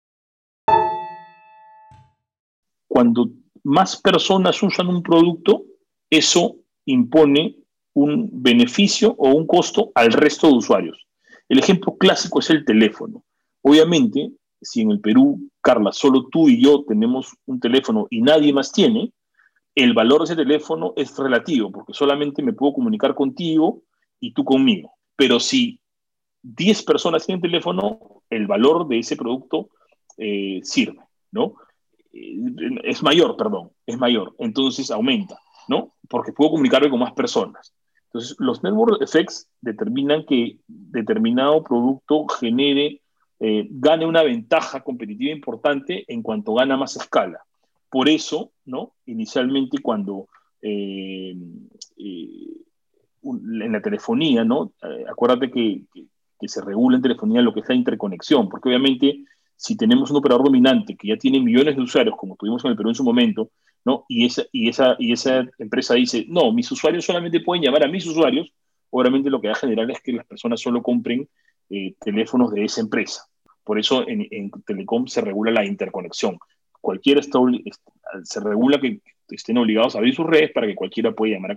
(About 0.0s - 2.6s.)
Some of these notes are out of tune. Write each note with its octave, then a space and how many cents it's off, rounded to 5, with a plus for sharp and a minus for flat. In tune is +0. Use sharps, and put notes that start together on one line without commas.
E5 -35 A5 -20